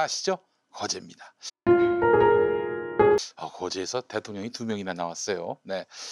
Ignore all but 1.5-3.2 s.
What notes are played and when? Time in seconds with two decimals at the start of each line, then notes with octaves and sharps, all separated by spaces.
1.67 F4
2.02 A#4
2.13 G#4
2.20 A#4
2.99 G#4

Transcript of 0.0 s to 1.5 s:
아시죠? 거제입니다.